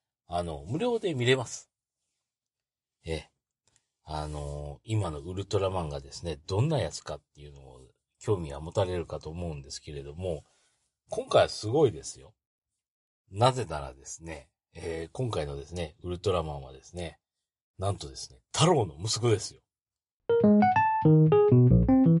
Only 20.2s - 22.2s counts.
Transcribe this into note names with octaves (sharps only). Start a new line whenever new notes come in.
A#4
G#3
F#5
A5
D#3
G#4
B2
A#1
C4
E3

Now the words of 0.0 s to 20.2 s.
あの、無料で見れます。え、あの、今のウルトラマンがですね、どんなやつかっていうのを興味は持たれるかと思うんですけれども、今回はすごいですよ。なぜならですね、えー、今回のですね、ウルトラマンはですね、なんとですね、太郎の息子ですよ。